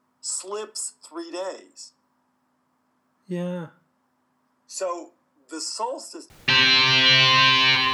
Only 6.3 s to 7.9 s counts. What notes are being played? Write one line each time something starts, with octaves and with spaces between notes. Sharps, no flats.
G4 C5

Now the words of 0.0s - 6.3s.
slips three days. Yeah. So the solstice.